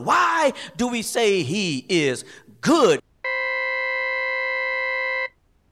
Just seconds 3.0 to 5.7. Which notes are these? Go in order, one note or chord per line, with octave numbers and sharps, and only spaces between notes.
C5 B5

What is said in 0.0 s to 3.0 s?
Why do we say he is good?